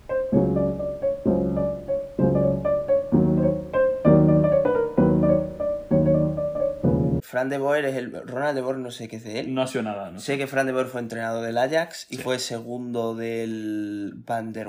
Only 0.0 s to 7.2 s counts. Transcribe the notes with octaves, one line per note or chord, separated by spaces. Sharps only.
C5
C#2 C#3 F#3 C#5
D5
D5
C#5
C#2 C#3 F#3 C5
D5
C#5
C#2 C#3 F#3 C5
D5
C#5
D5
C#5
D#2 D#3 F#3
C5
C#5
C5
D#2 D#3 F#3 D5
D5
D5
C#5
B4
A#4
D#2 D#3 F#3 B4
D5
C#5
D5
D#2 D#3 F#3 C#5
C#5
D5
D5
D5
C#5
E1 D#2 C#3 F3 B4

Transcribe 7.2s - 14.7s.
Fran de Boer es el... Ronald de Boer no sé qué es de él. No ha sido nada, ¿no? Sé que Fran de Boer fue entrenador del Ajax y fue segundo del Van der